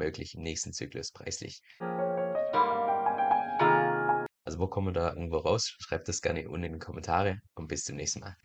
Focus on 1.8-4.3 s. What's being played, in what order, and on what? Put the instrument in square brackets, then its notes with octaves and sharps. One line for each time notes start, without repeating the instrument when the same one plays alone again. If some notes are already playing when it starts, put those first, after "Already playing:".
Already playing: [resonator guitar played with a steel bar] F3 A#3 C#4 G#4 [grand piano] G5
[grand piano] C#5
C#5
D#5
[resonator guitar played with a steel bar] G#2 G3 A#3
[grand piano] F5
G5
G#5
G5
G#5
[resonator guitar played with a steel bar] C3 D#3 A#3 F4 G#4
[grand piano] G#5